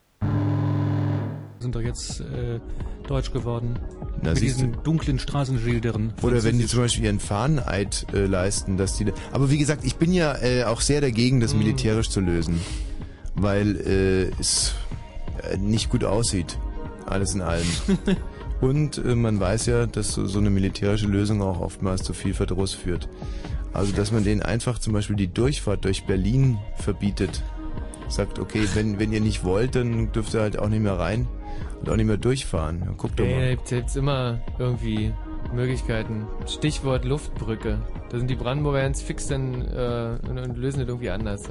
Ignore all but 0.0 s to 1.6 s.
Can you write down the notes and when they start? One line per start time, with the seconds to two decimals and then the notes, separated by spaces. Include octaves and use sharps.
0.22 G#2 D3